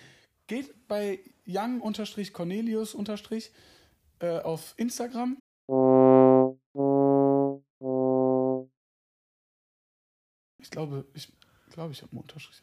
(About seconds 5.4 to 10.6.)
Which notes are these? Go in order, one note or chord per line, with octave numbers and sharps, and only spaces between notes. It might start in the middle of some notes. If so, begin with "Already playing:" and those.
C3
C#3
C3